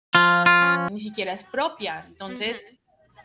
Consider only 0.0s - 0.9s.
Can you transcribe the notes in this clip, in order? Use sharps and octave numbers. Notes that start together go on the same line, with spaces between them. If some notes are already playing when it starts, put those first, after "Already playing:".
F3 F4
F4
C#4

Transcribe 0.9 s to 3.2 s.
ni siquiera es propia. Entonces, uh -huh.